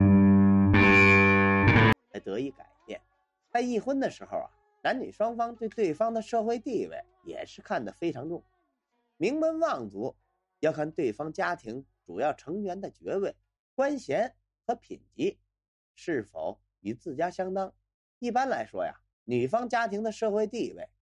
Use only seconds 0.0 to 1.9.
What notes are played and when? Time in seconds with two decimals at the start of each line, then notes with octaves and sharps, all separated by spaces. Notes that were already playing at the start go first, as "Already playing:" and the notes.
Already playing: G2
0.74 G2
1.67 A#2
1.75 A2